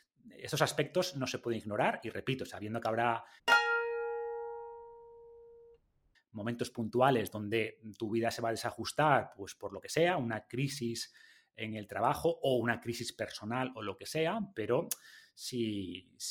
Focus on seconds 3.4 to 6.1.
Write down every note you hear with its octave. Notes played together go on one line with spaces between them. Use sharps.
A#4 G#5 F6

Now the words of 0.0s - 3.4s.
esos aspectos no se pueden ignorar y repito, sabiendo que habrá